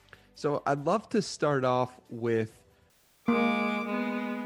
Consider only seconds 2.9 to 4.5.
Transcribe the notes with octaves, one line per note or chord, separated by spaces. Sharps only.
G#3 A#3 D6
G#3 B3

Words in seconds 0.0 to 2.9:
So I'd love to start off with